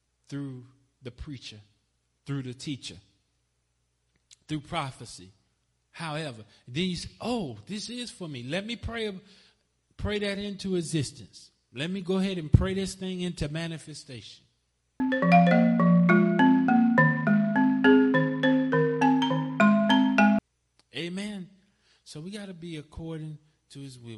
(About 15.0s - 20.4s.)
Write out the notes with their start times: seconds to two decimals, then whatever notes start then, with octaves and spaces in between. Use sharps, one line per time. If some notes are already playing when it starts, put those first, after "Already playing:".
Already playing: C4
15.12 C5
15.22 F3
15.32 F5
15.47 C5
15.51 A#3 D#5
15.80 F3
16.09 G#3 F4
16.39 C4
16.68 A#3
16.98 D#3
17.27 G#3
17.56 C4
17.84 C4 G#4
18.14 D#3 C5
18.43 C4 C5
18.72 D#3 A#4
19.02 C4 G#5
19.22 A#5
19.31 D#3
19.60 G#3 C6
19.90 C4 A#5
20.18 G#3 G#5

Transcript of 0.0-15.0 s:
through the preacher, through the teacher, through prophecy. However, then you say, oh, this is for me. Let me pray, pray that into existence. Let me go ahead and pray this thing into manifestation.